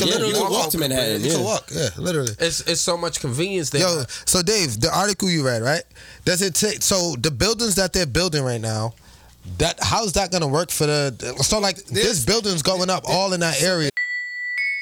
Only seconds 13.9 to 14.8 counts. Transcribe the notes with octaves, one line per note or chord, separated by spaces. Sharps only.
B6
C#7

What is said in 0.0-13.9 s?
can literally walk over to Manhattan, bridge. You Yeah. can walk, yeah, literally. It's it's so much convenience there. Yo, so Dave, the article you read, right? Does it say so? The buildings that they're building right now, that how's that gonna work for the? So like this building's going up all in that So area.